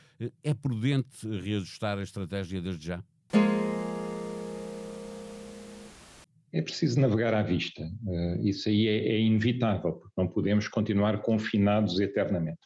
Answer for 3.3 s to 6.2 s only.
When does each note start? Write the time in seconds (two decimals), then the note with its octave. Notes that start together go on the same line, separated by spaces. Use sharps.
3.33 F3 G#3 A#3 G#4